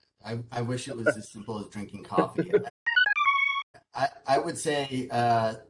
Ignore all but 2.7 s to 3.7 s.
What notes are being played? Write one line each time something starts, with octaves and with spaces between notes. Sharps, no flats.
A#5
F#6
G#5
D6
C#6